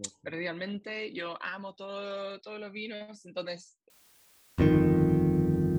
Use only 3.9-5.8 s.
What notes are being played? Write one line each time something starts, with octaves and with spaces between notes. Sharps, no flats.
G1 F2 A2 D#3